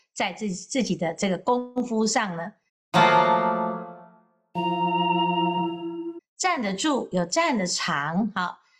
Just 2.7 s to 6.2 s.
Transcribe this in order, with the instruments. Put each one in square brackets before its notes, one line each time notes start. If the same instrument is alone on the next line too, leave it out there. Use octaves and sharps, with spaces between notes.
[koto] F3 F#3 A3 A#3 F4
[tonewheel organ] F3 [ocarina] E4 [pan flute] A#5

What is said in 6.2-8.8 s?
站得住，有站得长哈。